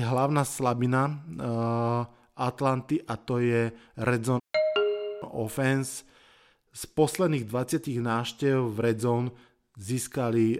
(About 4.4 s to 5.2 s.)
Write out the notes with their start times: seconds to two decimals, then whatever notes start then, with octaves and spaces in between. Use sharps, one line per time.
4.54 D#5
4.76 G#4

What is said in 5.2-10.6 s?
Offense z posledných 20 návštev v Red Zone získali